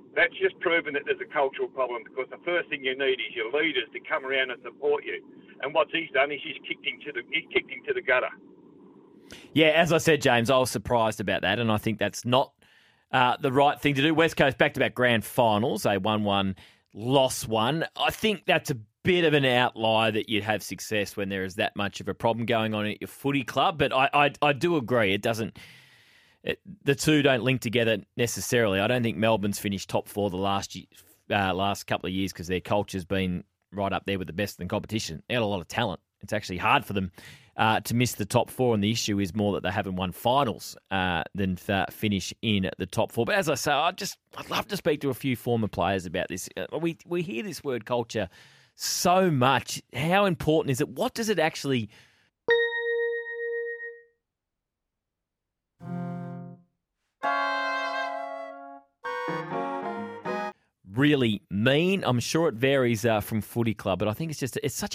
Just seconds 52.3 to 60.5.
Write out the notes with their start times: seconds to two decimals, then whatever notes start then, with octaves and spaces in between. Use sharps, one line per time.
52.48 A#4 A#6
55.81 C3 F3
57.23 C#4 C5 E5 F5
59.05 B4 A#5 C#6 G6
59.28 D#3 F3
59.51 F#3 A#3 C#4
59.82 G#3 F4 A#4
59.97 G#2
60.25 F#3 G#3 B3 D#5 G#5